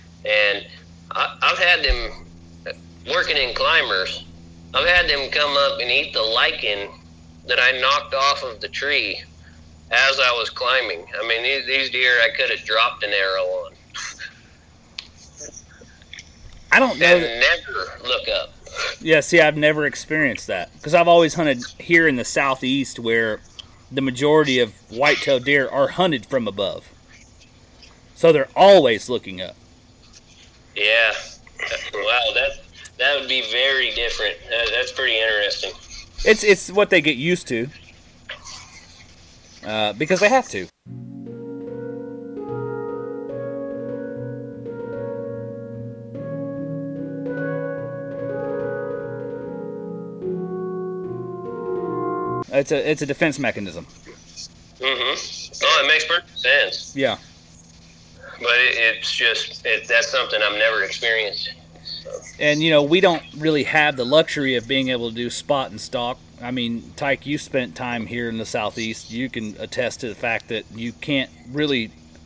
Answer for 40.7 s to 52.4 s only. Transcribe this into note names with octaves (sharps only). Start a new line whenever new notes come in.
B2 F#3 A#3 C#4
B2 G#3 C#4 A#4
A#4
B2 G#3 C#4 B4
B2 G#3 C#4
G#4
B2 G#3 C#4 A#4
B2 A#3 C#4 B4
B2 A#3 C#4 C#5
B2 A#3 C#4 B4
A#4
B4
B2 A#3 C#4
A#2 G#3 B3
A#4
B4
A#2 G#3 B3 C#5
A#2 G#3 B3
A#2 G#3 B3
D#3 F#3 C#4 C#5
D#3 F#3 C#4
D#3 F#3 C#4 B4
B4
D#3 F#3 C#4 C#5
B2 G#3 C#4 B4
C#5
B2 G#3 C#4 B4
G#4
A#4
C#5
B4
B2 G#3 C#4 B4
A#4
B2 G#3 C#4 B4
B4
A#4
F3 G#3 B3 G#4
F3 G#3 B3
F3 G#3 B3 F#4
F3 G#3 B3
B2 F#3 B3 F4
B2 F#3 B3 A#4
G#4
F#4
F4
B2 F#3 B3 D#4
B2 F#3 B3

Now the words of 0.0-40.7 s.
and I, I've had them working in climbers. I've had them come up and eat the lichen that I knocked off of the tree as I was climbing. I mean, these, these deer I could have dropped an arrow on I don't know. and That, never look up. yeah, see, I've never experienced that because I've always hunted here in the southeast where the majority of white-tailed deer are hunted from above. So they're always looking up. Yeah. Wow, that that would be very different. That, that's pretty interesting. It's it's what they get used to. Uh, because they have to.